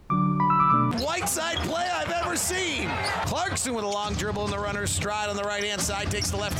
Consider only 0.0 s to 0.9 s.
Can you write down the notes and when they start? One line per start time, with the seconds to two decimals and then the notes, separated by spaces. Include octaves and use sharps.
0.10 D3 F#3 D4 D6
0.40 B5
0.50 E6
0.60 D6
0.70 B2 A3 D4 D6